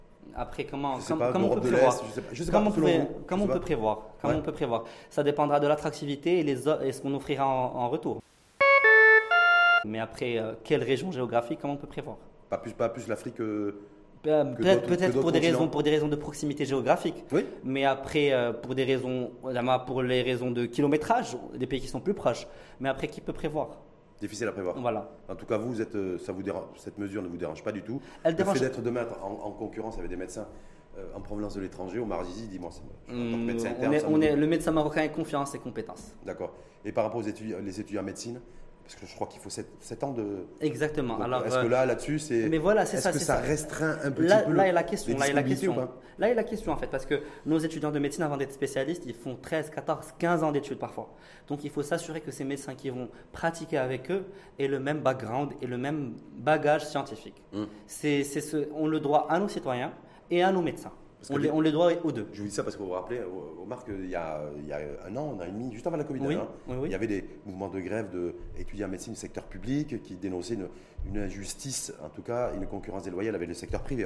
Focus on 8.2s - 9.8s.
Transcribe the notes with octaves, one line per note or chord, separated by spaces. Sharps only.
C#5
A4
F5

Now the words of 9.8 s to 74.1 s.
Mais après, euh, quelle région géographique Comment on peut prévoir? Pas plus, pas plus l'Afrique euh, Peut-être peut pour, des raisons, pour des raisons de proximité géographique. Oui. Mais après, euh, pour, des raisons, pour les raisons de kilométrage, des pays qui sont plus proches. Mais après, qui peut prévoir? Difficile à prévoir. Voilà. En tout cas, vous, êtes, ça vous dérange, cette mesure ne vous dérange pas du tout. Elle le fait d'être demain en, en, concurrence avec des médecins euh, en provenance de l'étranger, au Marzizi, dis-moi, en tant que médecin interne, on est, Le médecin marocain est confiance et compétence. D'accord. Et par rapport aux étudiants, les étudiants en médecine parce que je crois qu'il faut 7, ans de. Exactement. Alors, est-ce que là, là-dessus, c'est. Mais voilà, c'est ça. Est-ce que ça, restreint un petit là, peu Là est la question. Là est la question. Là est la question en fait, parce que nos étudiants de médecine, avant d'être spécialistes, ils font 13, 14, 15 ans d'études parfois. Donc il faut s'assurer que ces médecins qui vont pratiquer avec eux aient le même background et le même bagage scientifique. Hum. C'est ce, on le doit à nos citoyens et à nos médecins on, les, on, les, doit aux deux. Je vous dis ça parce que vous vous rappelez, Omar, qu'il y, a, il y a un an, un an et demi, juste avant la Covid, hein, il y avait des mouvements de grève d'étudiants en médecine du secteur public qui dénonçaient une, injustice, en tout cas une concurrence déloyale avec le secteur privé.